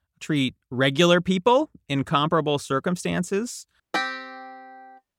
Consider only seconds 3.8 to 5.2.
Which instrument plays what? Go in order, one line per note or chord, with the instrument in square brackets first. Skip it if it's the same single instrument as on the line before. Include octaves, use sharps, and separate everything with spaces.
[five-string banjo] C4 G4 G5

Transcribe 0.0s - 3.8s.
treat regular people in comparable circumstances.